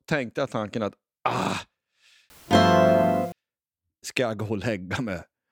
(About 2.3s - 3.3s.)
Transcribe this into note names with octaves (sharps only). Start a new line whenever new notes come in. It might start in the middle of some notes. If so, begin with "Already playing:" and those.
G2 F3 A3 B3 F#4 C5 E5 F5